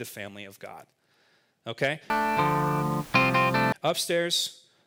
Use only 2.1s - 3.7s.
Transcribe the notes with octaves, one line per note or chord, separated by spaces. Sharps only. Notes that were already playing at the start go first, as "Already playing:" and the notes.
Already playing: A3 D4
D2 D3 F3
C2 C3 F3 C4 F4
C4 F4
A3 D4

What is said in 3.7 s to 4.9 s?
Upstairs,